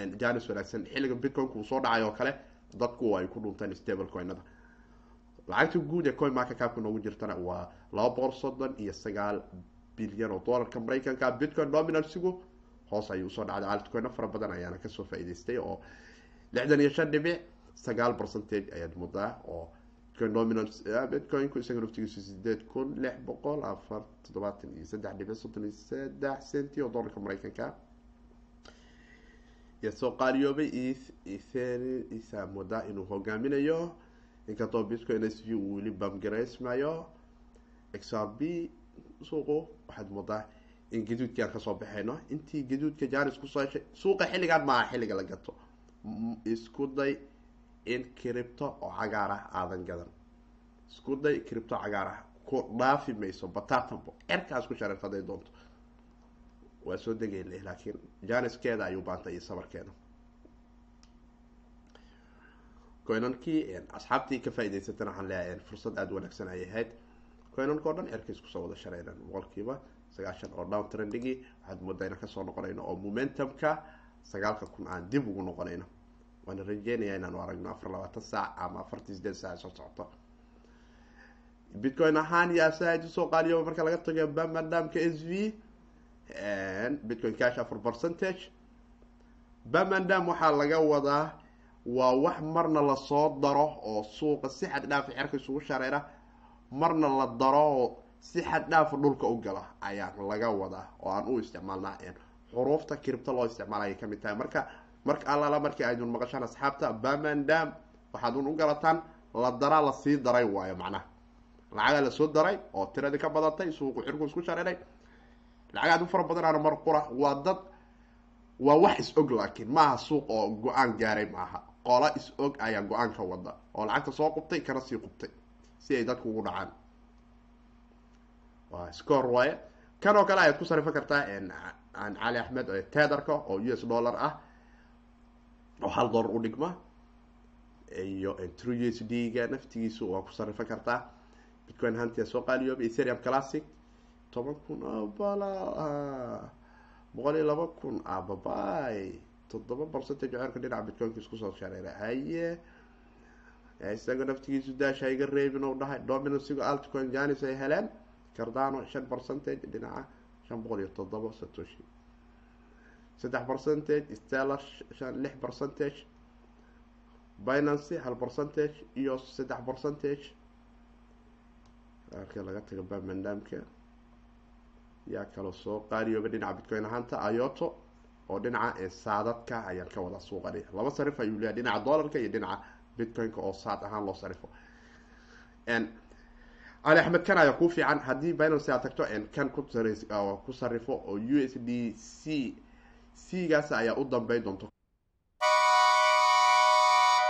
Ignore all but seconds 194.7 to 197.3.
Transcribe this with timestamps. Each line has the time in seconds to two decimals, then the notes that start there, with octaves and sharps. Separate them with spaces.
195.42 D#5 F#5 B5 C#6 D6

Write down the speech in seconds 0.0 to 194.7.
janis wanaagsan. Xilliga bitcoin-ka uu soo dhacay oo kale dadku ay ku dhunteen stable coinada lacagta guud ee coin market capka noogu jirtana waa laba boqol soddon iyo sagaal bilyan oo dollarka maraykanka bitcoin dominansigu hoos ayuu u soo dhacday altcoino fara badan ayaana ka soo faa-iideystay oo lixdan iyo shan dhibic sagaal percentage ayaad mudaa oo bitcoin dominance bitcoinku isaga naftigiisu sideed kun lix boqol afar toddobaatan iyo saddex dhibic soddon iyo saddex centi oo dollarka maraykanka yaa soo qaaliyoobay ethen isaa moodaa inuu hogaaminayo inkastoo bitcoin s v uu weli bamgareysmayo x r b suuqu waxaad moodaa in gaduudkii aan ka soo baxayno intii gaduudka janis ku soo heshay suuqa xilligaan maaha xilliga la gato. Isku day in cripto oo cagaar ah aadan gadan isku day cripto cagaar ah ku dhaafi mayso batatambo cerkaas ku haday doonto waa soo degayna laakiin janiskeeda ayuu baantay iyo sabarkeeda coinankii asxaabtii ka faa-idaysatana waxaan leeyahay fursad aada wanaagsan ay ahayd. Coinanka o dhan cerka iskusoo wada shareeran boqolkiiba sagaashan oo down trendigi. Waxaad moodaa ka soo noqonayno oo momentumka sagaalka kun aan dib ugu noqonayno. Waana rajeynaya inaanu aragno afar labaatan saac ama afartii sideed saac soo socoto bitcoin ahaan yaa saaid u soo qaaliyo marka laga tago bamandamka s v bitcoin cash afar percentage. Bamandam waxaa laga wadaa waa wax marna la soo daro oo suuqa si xad dhaafi cerka isugu shareera marna la daro oo si xad dhaafa dhulka u gala ayaan laga wadaa oo aan u isticmaalnaa xuruufta kiribta loo isticmaalaya ka mid tahay. Marka marka allaala markii aydun maqashaan asxaabta bamandam waxaad un u galataan la daraa la sii daray waayo macnaha. Lacagaa la soo daray oo tiradii ka badatay suuqu xirku isku shareeray. Lacag aad u fara badanaana mar qura waa dad waa wax is-og laakiin maaha suuq oo go'aan gaaray maaha qola is-og ayaa go'aanka wada oo lacagta soo qubtay kana sii qubtay si ay dadku ugu dhacaan. Waa score waaye. Kan oo kale ayaad ku sarifan kartaa an cali axmed tederka oo u s dollar ah oo hal dollar u dhigma. Iyo true u s d ga naftigiisu waa ku sarifan kartaa. Bitcoin hantia soo qaaliyooba ethereum classic. Toban kun bala boqol iyo laba kun ababay toddoba percentage ceerka dhinaca bitcoinka isku soo shareera haye. Isaga naftigiisu daasha iga reebin u dhahay. Dominansigo altcoin janis ay heleen. Cardano shan percentage dhinaca shan boqol iyo toddoba satoshi. Saddex percentage stellar shan lix percentage binancy hal percentage iyo saddex percentage arka laga taga bamandamka yaa kaloo soo qaariyooba dhinaca bitcoin ahaanta ayoto oo dhinaca saadadka ayaan ka wada suuqani. Laba sarif ayuu leeyahay dhinaca dollarka iyo dhinaca bitcoinka oo saad ahaan loo sarifo. Cali axmed kan ayaa ku fiican. Haddii binancy aad tagto kan ku sarifo oo u s d c c gaas ayaa u dambey doonto.